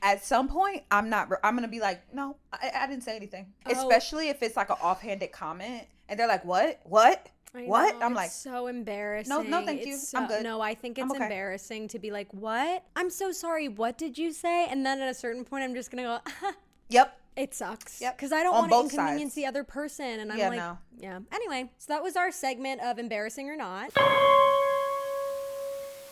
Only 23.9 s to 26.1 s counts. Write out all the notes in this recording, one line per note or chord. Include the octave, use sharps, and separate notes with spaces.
C#5 C6 C#6